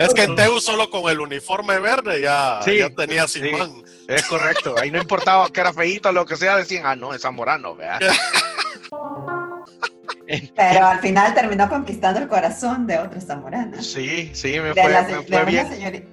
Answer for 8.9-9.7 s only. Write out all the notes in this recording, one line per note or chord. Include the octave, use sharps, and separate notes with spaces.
D4
C#4
C#3
F4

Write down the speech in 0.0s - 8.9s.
Es que en Teus solo con el uniforme verde ya, sí, ya tenía sin sí. Es correcto. Ahí no importaba que era feíto o lo que sea, decían, ah, no, es zamorano, ¿verdad?